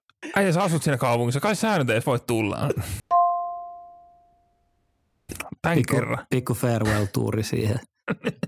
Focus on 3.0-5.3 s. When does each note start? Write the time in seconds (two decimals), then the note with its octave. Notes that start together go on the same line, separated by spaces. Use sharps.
3.11 F5 C6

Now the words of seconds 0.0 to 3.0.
äijä sä asut siinä kaupungissa, kai sä nyt edes voit tulla.